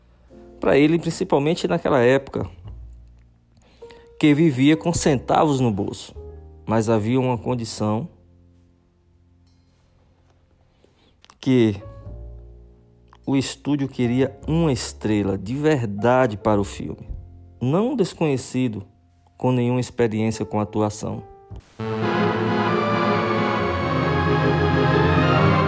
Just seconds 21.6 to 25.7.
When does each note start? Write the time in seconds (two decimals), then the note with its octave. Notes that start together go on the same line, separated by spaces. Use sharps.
21.79 A2
22.02 F3 G#3 B3
22.23 A2
22.46 F3 G#3 B3
22.68 A2 D5
22.92 F3 G#3 B3
23.14 A2 C#5
23.37 F3 G#3 B3
23.58 F2
23.81 C3 D#3
24.03 F2 G#4
24.26 C3 D#3
24.48 F2
24.70 C3 D#3
24.93 F2 A4
25.08 D#5
25.15 C3 D#3
25.23 F5
25.38 G2 C#5
25.50 C5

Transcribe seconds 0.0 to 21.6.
para ele, principalmente naquela época que vivia com centavos no bolso, mas havia uma condição que o estúdio queria uma estrela de verdade para o filme, não um desconhecido com nenhuma experiência com atuação.